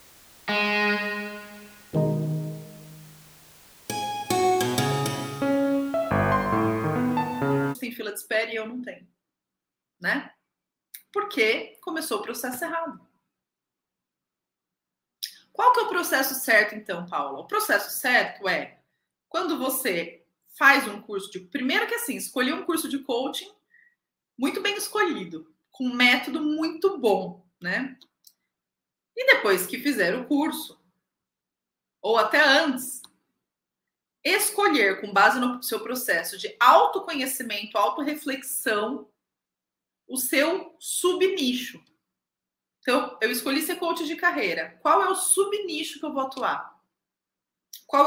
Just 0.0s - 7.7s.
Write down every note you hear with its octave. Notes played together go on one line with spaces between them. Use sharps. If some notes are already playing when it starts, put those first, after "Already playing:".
G#3
B2 D#3 G#3 D#4
G#5
F#4
B2
C#3
C#3
C#4
E5
G1
C6
A2
D#3
B3
A5
C#3